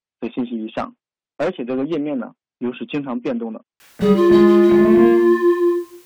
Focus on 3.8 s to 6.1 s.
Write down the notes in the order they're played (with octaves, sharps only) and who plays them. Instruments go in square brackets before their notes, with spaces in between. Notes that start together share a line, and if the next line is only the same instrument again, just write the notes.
[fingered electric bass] G3 [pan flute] G#4
[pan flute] F4
[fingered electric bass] G#3 [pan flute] F4
[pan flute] F4
F4
[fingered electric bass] G#3
A3
A#3